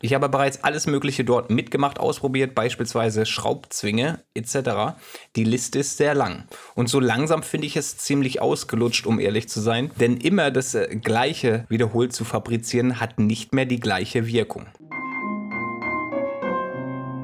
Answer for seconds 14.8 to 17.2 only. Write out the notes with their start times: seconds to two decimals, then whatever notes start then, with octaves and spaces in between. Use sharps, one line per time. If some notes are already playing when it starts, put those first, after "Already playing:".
Already playing: D#3
14.91 C4 C6 C7
15.12 C6 C7
15.21 G#3
15.51 A#2 C6 C7
15.82 D#4 C6 C7
16.12 C#4 C#5 C#6
16.42 F#3 C5 C6
16.72 C3
17.02 C3